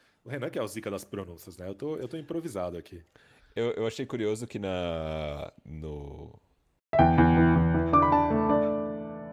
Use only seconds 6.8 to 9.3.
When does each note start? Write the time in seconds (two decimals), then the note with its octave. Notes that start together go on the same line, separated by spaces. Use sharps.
6.93 E5
6.99 E2 G5
7.18 E2
7.37 E3
7.55 E2
7.74 E3
7.93 D4 D6
8.02 B5
8.12 D4 A5
8.30 A3
8.49 D4 D5